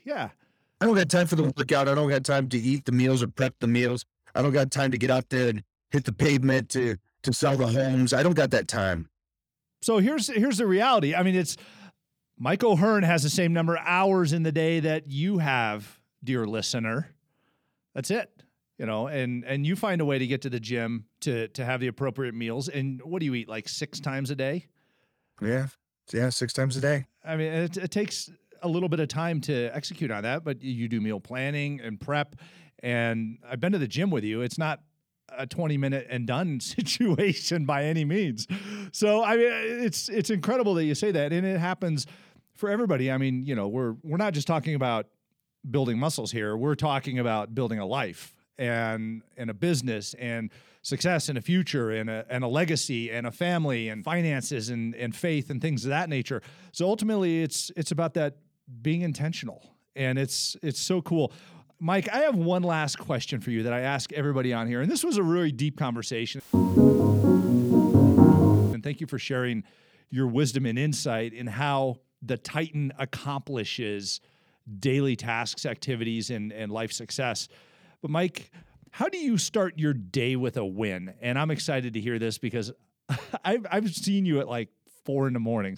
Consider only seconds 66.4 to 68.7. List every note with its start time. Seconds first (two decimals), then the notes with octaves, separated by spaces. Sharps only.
66.53 F#2
66.77 C#3 G#3 B3
67.00 G#2
67.24 F#3 C#4
67.47 B2
67.70 F#3 A#3 D#4
67.94 F#1
68.18 F#2 D#3 F#3
68.41 G#2